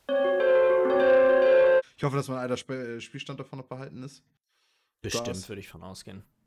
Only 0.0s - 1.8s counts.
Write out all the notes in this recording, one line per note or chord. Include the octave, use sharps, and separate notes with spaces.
C4 C#5
F#4
A4 C5
A4
F#4
C4 C#5
C4 C5
C4
F#4 C#5
A4 C5
A4
F#4
C5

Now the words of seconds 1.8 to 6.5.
Ich hoffe, dass mein alter Sp äh, Spielstand davon noch behalten ist. Bestimmt, würde ich von ausgehen.